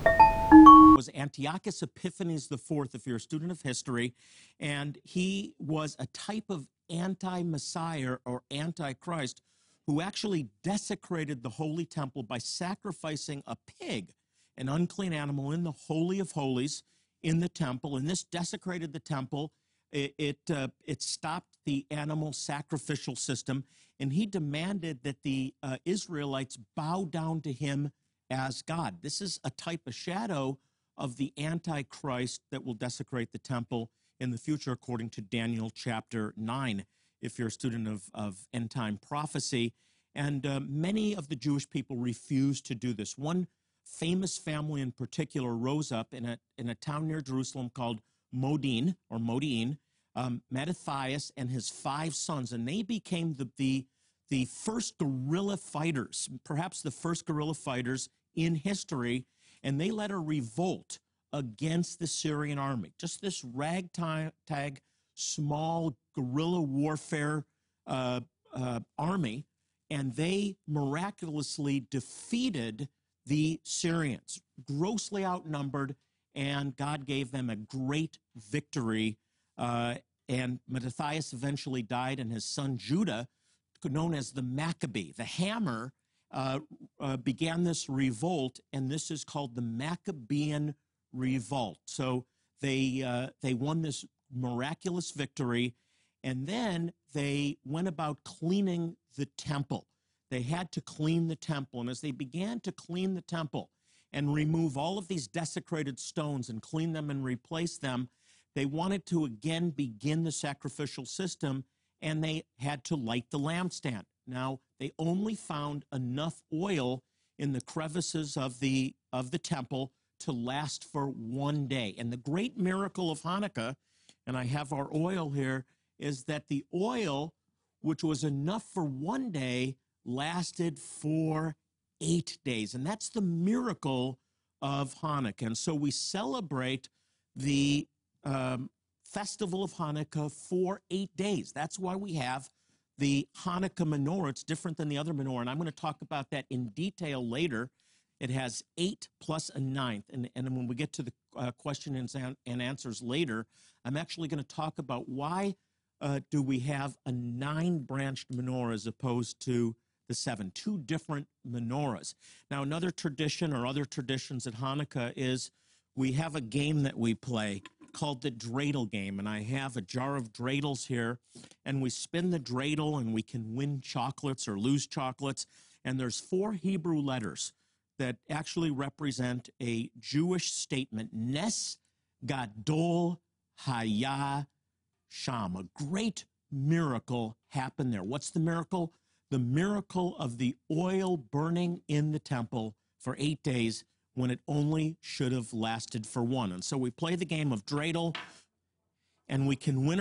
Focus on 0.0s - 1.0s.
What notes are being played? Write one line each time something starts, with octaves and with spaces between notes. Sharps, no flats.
E5
A5
D#4
C#6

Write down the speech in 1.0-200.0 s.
was Antiochus Epiphanes IV, if you're a student of history, and he was a type of anti Messiah or antichrist who actually desecrated the holy temple by sacrificing a pig, an unclean animal, in the Holy of Holies in the temple. And this desecrated the temple. It, it, uh, it stopped the animal sacrificial system. And he demanded that the uh, Israelites bow down to him as God. This is a type, of shadow of the Antichrist that will desecrate the temple in the future, according to Daniel chapter 9 if you're a student of, of end time prophecy. And uh, many of the Jewish people refused to do this. One famous family in particular rose up in a, in a town near Jerusalem called Modin or Modi'in, um, Mattathias and his five sons, and they became the, the, the first guerrilla fighters, perhaps the first guerrilla fighters in history, and they led a revolt against the Syrian army. Just this ragtag small guerrilla warfare uh, uh, army, and they miraculously defeated the Syrians, grossly outnumbered, and God gave them a great victory. Uh, and Mattathias eventually died, and his son Judah, known as the Maccabee, the hammer, uh, uh, began this revolt, and this is called the Maccabean Revolt. So they uh, they won this miraculous victory. And then they went about cleaning the temple. They had to clean the temple. And as they began to clean the temple and remove all of these desecrated stones and clean them and replace them, they wanted to again begin the sacrificial system and they had to light the lampstand. Now, they only found enough oil in the crevices of the, of the temple to last for one day. And the great miracle of Hanukkah and I have our oil here, is that the oil, which was enough for one day, lasted for eight days. And that's the miracle of Hanukkah. And so we celebrate the um, festival of Hanukkah for eight days. That's why we have the Hanukkah menorah. It's different than the other menorah. And I'm going to talk about that in detail later. It has eight plus a ninth. And, and when we get to the uh, question and, and, answers later, I'm actually going to talk about why uh, do we have a nine branched menorah as opposed to the seven, two different menorahs. Now, another tradition or other traditions at Hanukkah is we have a game that we play called the dreidel game, and I have a jar of dreidels here, and we spin the dreidel, and we can win chocolates or lose chocolates. And there's four Hebrew letters that actually represent a Jewish statement: Nes Gadol Haya Sham. A great miracle happened there. What's the miracle? The miracle of the oil burning in the temple for eight days when it only should have lasted for one. And so we play the game of dreidel, and we can win